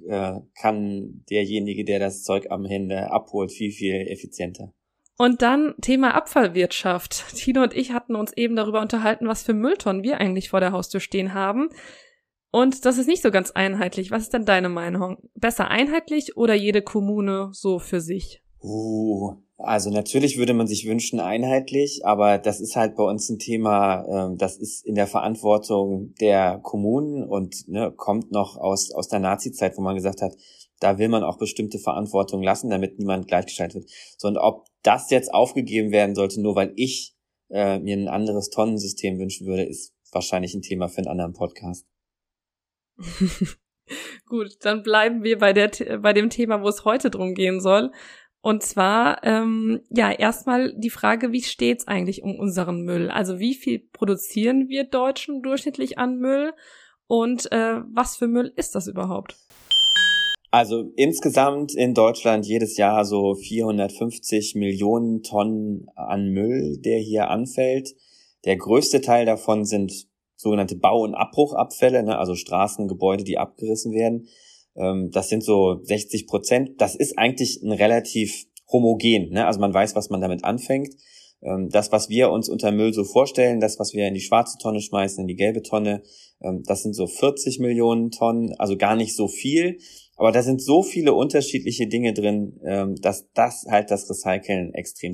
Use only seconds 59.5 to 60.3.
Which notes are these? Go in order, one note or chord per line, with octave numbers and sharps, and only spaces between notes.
G7
G#6